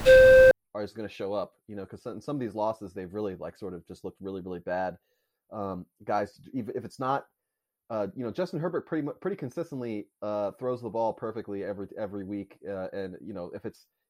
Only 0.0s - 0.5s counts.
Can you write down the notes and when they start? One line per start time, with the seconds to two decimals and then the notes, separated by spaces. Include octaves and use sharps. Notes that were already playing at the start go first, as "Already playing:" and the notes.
0.06 C5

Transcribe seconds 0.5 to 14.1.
is going to show up. You know, because some, some of these losses they've really like sort of just looked really really bad. Um, guys, if it's not, uh, you know, Justin Herbert pretty pretty consistently uh, throws the ball perfectly every every week, uh, and you know if it's